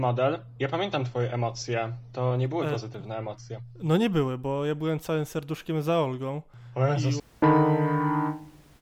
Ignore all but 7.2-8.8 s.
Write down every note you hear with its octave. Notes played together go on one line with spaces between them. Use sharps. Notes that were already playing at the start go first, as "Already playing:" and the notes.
D3 D#3 D4 D#4 B5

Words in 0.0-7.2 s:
Model. Ja pamiętam twoje emocje. To nie były E. pozytywne emocje. No nie były, bo ja byłem całym serduszkiem za Olgą. O Jezus,